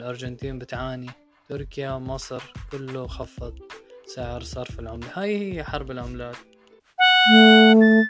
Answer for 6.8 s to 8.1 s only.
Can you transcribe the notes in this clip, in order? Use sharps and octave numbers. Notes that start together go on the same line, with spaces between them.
F#5
A3
A6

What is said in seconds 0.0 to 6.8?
الأرجنتين بتعاني تركيا ومصر كله خفض سعر صرف العملة. هاي هي حرب العملات.